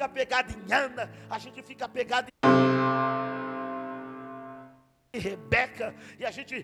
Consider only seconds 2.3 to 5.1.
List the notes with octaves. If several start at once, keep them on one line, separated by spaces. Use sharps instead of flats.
B1 C3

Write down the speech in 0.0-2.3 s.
apegado em Ana, a gente fica apegado